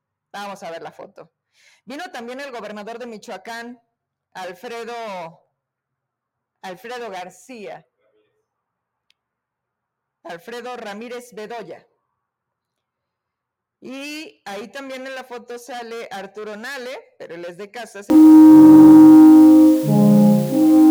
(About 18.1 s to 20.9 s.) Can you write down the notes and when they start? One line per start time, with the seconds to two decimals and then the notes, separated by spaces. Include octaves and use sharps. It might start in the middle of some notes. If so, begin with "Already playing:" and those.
Already playing: C4 D#4
18.47 D3 G3
19.83 D3 F3 G#3
20.51 C4 D#4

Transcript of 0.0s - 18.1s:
Vamos a ver la foto. Vino también el gobernador de Michoacán, Alfredo, Alfredo García. Alfredo Ramírez Bedoya. Y ahí también en la foto sale Arturo Nale, pero él es de casa, es